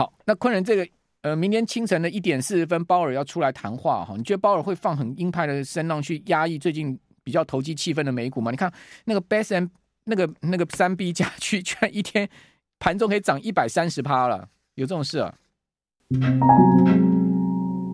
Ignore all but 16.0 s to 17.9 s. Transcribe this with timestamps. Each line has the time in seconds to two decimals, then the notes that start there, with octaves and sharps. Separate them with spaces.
16.10 C3
16.26 C4
16.42 C4 A#5
16.49 G#5
16.57 F#3 A#5
16.74 C4
16.90 G#3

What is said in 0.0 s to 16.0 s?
好，那坤仁这个呃，明天清晨的一点四十分，鲍尔要出来谈话哈，你觉得鲍尔会放很鹰派的声浪去压抑最近比较投机气氛的美股吗？你看 那个 Best M 那个那个三 B 家区居然一天 盘中可以涨一百三十趴了，有这种事啊？